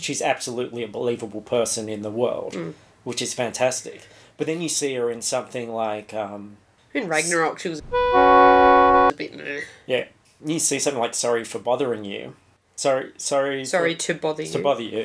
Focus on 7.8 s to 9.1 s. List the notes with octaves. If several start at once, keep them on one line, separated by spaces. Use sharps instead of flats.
B4
C#4 F#4
B4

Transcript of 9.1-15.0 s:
a bit. Nah. yeah, you see something like Sorry for Bothering You. Sorry, sorry, Sorry to bother you. to bother you.